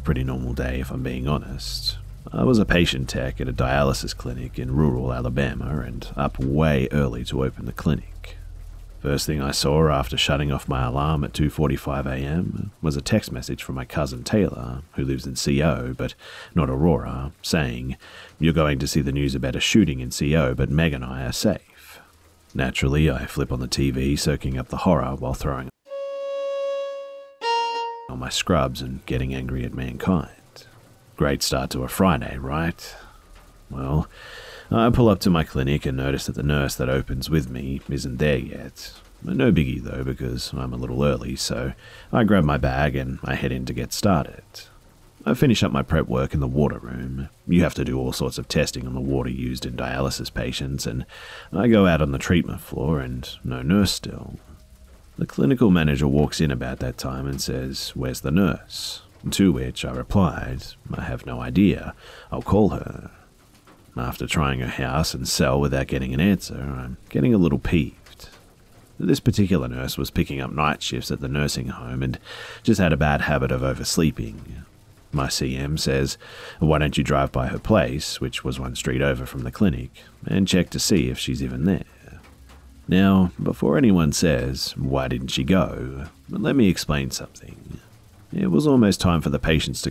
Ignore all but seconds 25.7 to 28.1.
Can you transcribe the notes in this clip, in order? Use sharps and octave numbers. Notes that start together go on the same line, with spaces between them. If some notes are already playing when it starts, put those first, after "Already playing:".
C#5
A#4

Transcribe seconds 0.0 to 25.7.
pretty normal day, if I'm being honest. I was a patient tech at a dialysis clinic in rural Alabama and up way early to open the clinic. First thing I saw after shutting off my alarm at 2:45 a.m. was a text message from my cousin Taylor, who lives in CO but not Aurora, saying, "You're going to see the news about a shooting in CO, but Meg and I are safe." Naturally, I flip on the TV, soaking up the horror while throwing